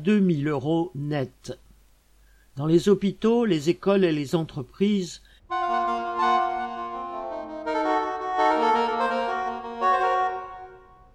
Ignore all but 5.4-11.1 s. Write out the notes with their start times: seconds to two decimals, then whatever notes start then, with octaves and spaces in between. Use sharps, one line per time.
5.50 F4 F#5
5.62 F5
5.68 A#3 F#5
5.87 A#3 F5
6.05 F4
6.19 A5
6.22 A#3 F#5
6.40 A#3
6.59 A#3
6.76 F4
6.94 C4
7.12 A3
7.30 D#4
7.48 D#4
7.66 D#4 A#4
7.74 A4
7.84 F#4 A4
8.02 F#4
8.20 F#4
8.38 D#4 A4
8.50 A#4
8.56 A#3
8.62 A4
8.73 A#3 A#4
8.87 A4
8.91 A#3
9.00 C5
9.10 A#3 A#4
9.28 F#4
9.46 A#3
9.63 A#3
9.81 F#4 C#5
9.92 C5
9.99 F#4 A#4